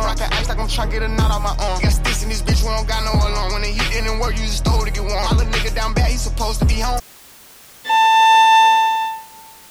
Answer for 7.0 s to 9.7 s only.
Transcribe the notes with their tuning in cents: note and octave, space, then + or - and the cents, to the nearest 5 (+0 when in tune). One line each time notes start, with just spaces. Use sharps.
A5 +20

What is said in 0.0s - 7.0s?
I can act like I'm trying to get a knot on my arm. Got sticks in this bitch, we don't got no alarm. When the heat didn't work, you just stole to get warm. All the nigga down bad, he supposed to be home.